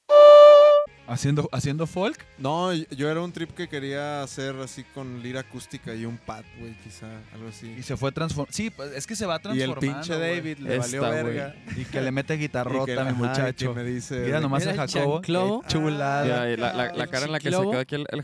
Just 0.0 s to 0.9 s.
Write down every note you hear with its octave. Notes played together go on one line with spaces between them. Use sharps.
D5